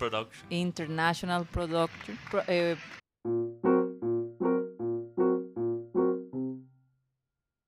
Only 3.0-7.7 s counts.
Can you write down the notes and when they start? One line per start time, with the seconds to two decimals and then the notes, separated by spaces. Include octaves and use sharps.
3.25 A#2
3.63 F#3 C4 F#4 A#4
4.02 A#2
4.40 F#3 C4 F#4 A#4
4.79 A#2
5.17 F#3 C4 F#4 A#4
5.56 A#2
5.94 F#3 C4 F#4 A#4
6.33 C3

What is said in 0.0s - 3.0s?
Production. International Production. Pro- eh,